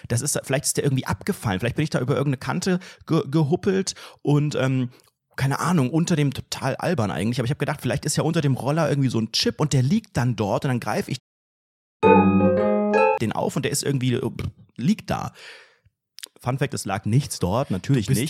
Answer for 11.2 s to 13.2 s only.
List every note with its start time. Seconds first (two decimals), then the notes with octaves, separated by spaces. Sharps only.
12.03 G2 F#3 A4 B4 D#6
12.16 G#5
12.40 F#4 C5
12.57 G#3 G#4
12.94 A4 C5 C#5 G#5 E6